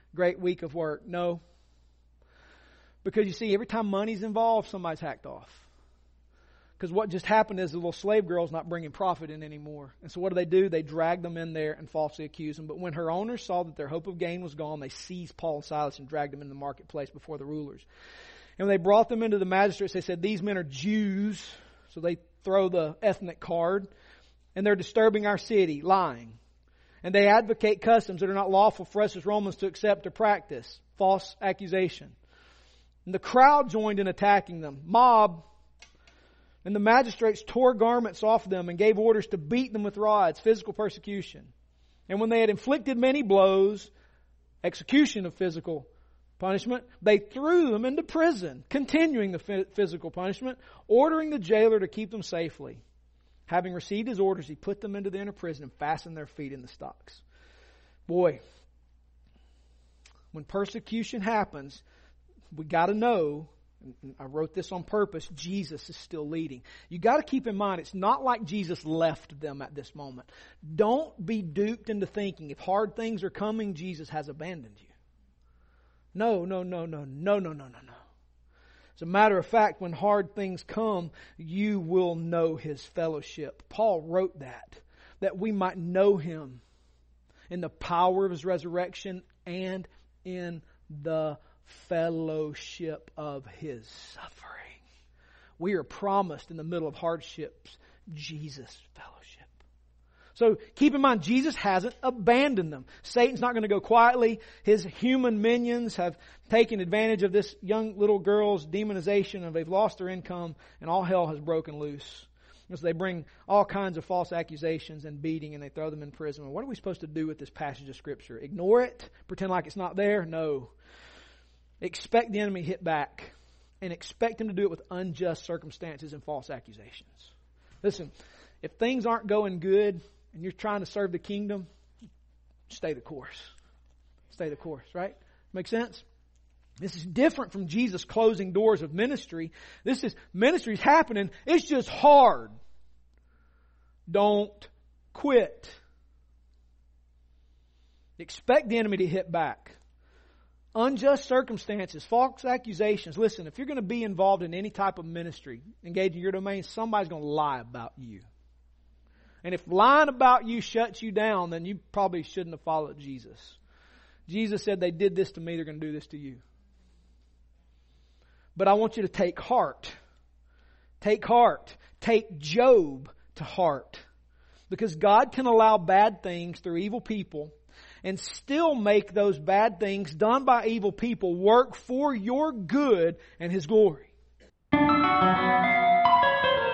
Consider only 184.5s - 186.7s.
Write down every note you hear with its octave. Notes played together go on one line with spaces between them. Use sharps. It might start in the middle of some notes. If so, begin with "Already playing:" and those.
D4
E6
F#4
F#3
B3
F5
B5
C#5
C5
A#4